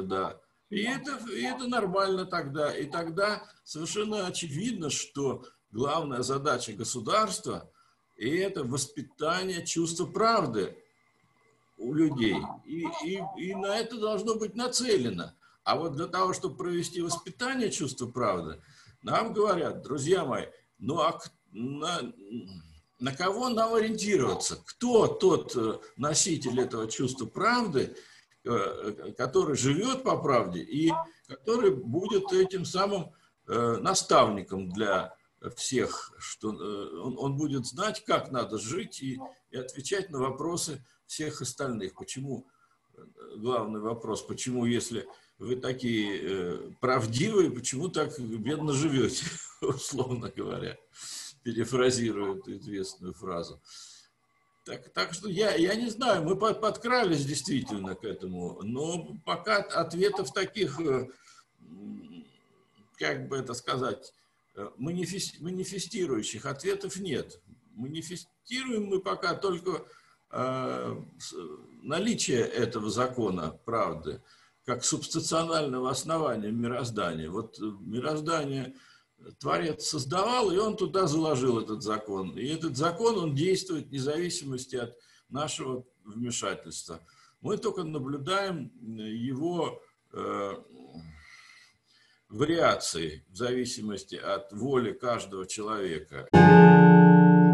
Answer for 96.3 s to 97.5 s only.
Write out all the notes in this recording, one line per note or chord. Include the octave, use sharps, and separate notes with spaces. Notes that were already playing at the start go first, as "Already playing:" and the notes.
D3 F3 F4 G#4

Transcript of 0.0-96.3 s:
да. И это, и это нормально тогда. И тогда совершенно очевидно, что главная задача государства– и это воспитание чувства правды у людей. И, и, и на это должно быть нацелено. А вот для того, чтобы провести воспитание чувства правды, нам говорят, друзья мои, ну а на, на кого нам ориентироваться? Кто тот э, носитель этого чувства правды, э, который живет по правде и который будет этим самым э, наставником для всех, что он, он будет знать, как надо жить и, и отвечать на вопросы всех остальных. Почему, главный вопрос, почему, если вы такие э, правдивые, почему так бедно живете, условно говоря, перефразируя эту известную фразу. Так, так что я, я не знаю, мы подкрались действительно к этому, но пока ответов таких, как бы это сказать, Э, манифестирующих ответов нет. Манифестируем мы пока только э, наличие этого закона правды как субстационального основания мироздания. Вот э, мироздание Творец создавал, и он туда заложил этот закон. И этот закон, он действует вне зависимости от нашего вмешательства. Мы только наблюдаем его вариации в зависимости от воли каждого человека.